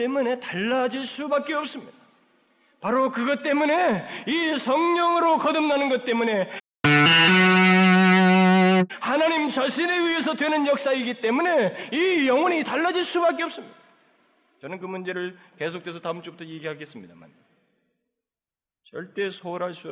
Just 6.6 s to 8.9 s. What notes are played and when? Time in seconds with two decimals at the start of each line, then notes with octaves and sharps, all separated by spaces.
6.85 D3
7.06 E3
7.28 F#3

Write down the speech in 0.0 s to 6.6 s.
때문에 달라질 수밖에 없습니다. 바로 그것 때문에 이 성령으로 거듭나는 것 때문에